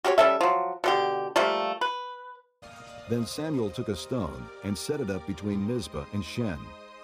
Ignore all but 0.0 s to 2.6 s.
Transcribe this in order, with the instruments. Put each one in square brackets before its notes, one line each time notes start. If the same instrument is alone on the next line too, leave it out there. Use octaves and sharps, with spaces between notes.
[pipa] F#4 G4 A4 C#5
G3 C#4 A4 E5
F3 F#3
B2 D3 G4
F3 G3 A3 A#3
B4